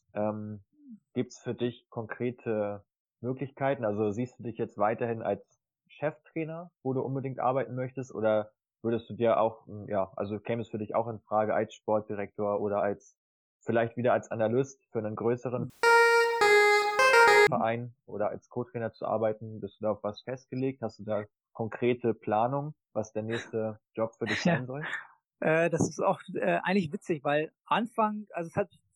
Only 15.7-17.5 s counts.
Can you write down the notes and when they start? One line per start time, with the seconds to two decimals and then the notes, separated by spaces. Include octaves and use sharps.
15.83 A#4
16.41 G#4
16.99 C5
17.13 A#4
17.27 G#4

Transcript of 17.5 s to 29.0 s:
Verein oder als Co-Trainer zu arbeiten? Bist du da auf was festgelegt? Hast du da konkrete Planung, was der nächste Job für dich sein soll? Äh, das ist auch äh, eigentlich witzig, weil Anfang, also es hat